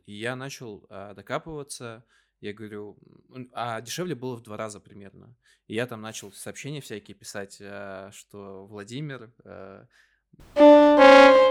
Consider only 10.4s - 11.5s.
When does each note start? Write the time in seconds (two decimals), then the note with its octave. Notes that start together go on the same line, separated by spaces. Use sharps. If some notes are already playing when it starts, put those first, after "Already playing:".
10.58 D4
10.99 C#4 C5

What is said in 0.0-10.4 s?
И я начал а, докапываться я говорю, а дешевле было в два раза примерно. И я там начал сообщения всякие писать, э, что Владимир, э,